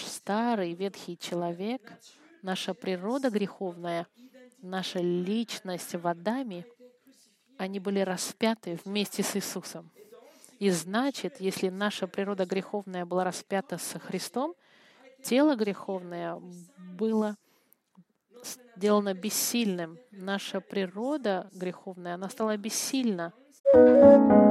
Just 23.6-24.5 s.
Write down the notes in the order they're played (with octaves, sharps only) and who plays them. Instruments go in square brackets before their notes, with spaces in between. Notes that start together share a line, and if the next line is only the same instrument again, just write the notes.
[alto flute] C#5
[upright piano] B3 D#4 [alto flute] B4
[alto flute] C#5
[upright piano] A3 C#4
G#3 B3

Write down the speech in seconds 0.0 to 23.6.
старый ветхий человек, наша природа греховная— наша личность в Адаме, они были распяты вместе с Иисусом. И значит, если наша природа греховная была распята со Христом, тело греховное было сделано бессильным. Наша природа греховная, она стала бессильна.